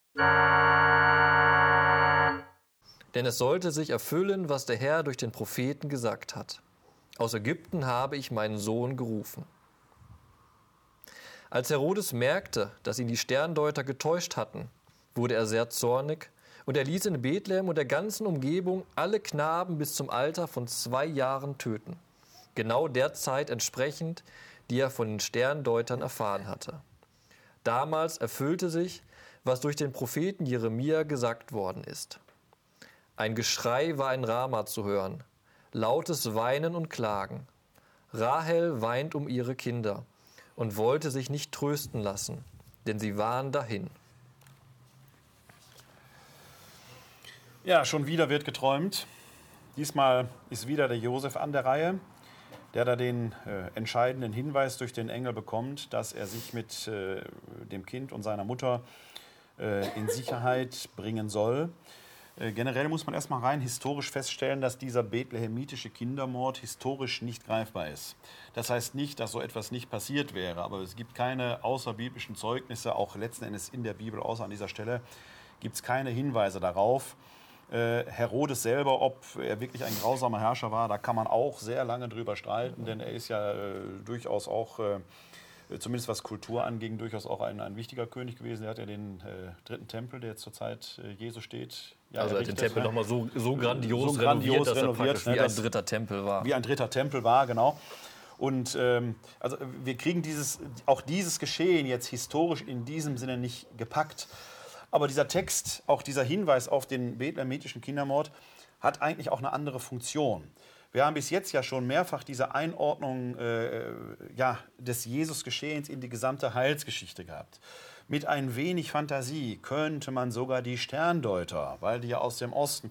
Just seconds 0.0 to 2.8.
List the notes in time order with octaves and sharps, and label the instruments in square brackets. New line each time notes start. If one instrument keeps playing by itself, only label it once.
[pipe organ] F#2 D3 A#4 C#5 F#6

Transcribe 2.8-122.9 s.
Denn es sollte sich erfüllen, was der Herr durch den Propheten gesagt hat. Aus Ägypten habe ich meinen Sohn gerufen. Als Herodes merkte, dass ihn die Sterndeuter getäuscht hatten, wurde er sehr zornig und er ließ in Bethlehem und der ganzen Umgebung alle Knaben bis zum Alter von zwei Jahren töten. Genau der Zeit entsprechend, die er von den Sterndeutern erfahren hatte. Damals erfüllte sich, was durch den Propheten Jeremia gesagt worden ist. Ein Geschrei war in Rama zu hören, lautes Weinen und Klagen. Rahel weint um ihre Kinder und wollte sich nicht trösten lassen, denn sie waren dahin. Ja, schon wieder wird geträumt. Diesmal ist wieder der Josef an der Reihe, der da den äh, entscheidenden Hinweis durch den Engel bekommt, dass er sich mit äh, dem Kind und seiner Mutter in Sicherheit bringen soll. Äh, generell muss man erstmal rein historisch feststellen, dass dieser bethlehemitische Kindermord historisch nicht greifbar ist. Das heißt nicht, dass so etwas nicht passiert wäre, aber es gibt keine außerbiblischen Zeugnisse, auch letzten Endes in der Bibel, außer an dieser Stelle, gibt es keine Hinweise darauf. Äh, Herodes selber, ob er wirklich ein grausamer Herrscher war, da kann man auch sehr lange drüber streiten, denn er ist ja äh, durchaus auch äh, zumindest was Kultur anging, durchaus auch ein, ein wichtiger König gewesen. Er hat ja den äh, dritten Tempel, der jetzt zur Zeit äh, Jesu steht. Ja, also er hat den Tempel nochmal so, so grandios, so grandios renoviert, renoviert, dass er ne, wie ein dritter Tempel war. Wie ein dritter Tempel war, genau. Und ähm, also wir kriegen dieses, auch dieses Geschehen jetzt historisch in diesem Sinne nicht gepackt. Aber dieser Text, auch dieser Hinweis auf den bethlehemitischen Kindermord, hat eigentlich auch eine andere Funktion. Wir haben bis jetzt ja schon mehrfach diese Einordnung äh, ja, des Jesus-Geschehens in die gesamte Heilsgeschichte gehabt. Mit ein wenig Fantasie könnte man sogar die Sterndeuter, weil die ja aus dem Osten